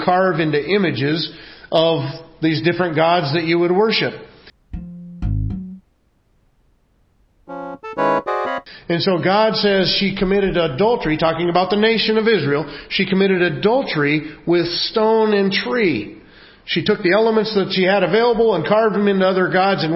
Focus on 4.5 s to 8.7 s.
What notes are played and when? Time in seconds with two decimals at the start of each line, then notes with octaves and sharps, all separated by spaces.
4.73 F3
5.22 G#1
5.50 F#3
7.48 F3 C#4
7.84 A4 A5
7.97 D#3 G#3 C#4 E4 B4 C#5
8.27 F#4 G#4 C5 D5 D#5
8.46 C4 C#5 D#5 F5 B5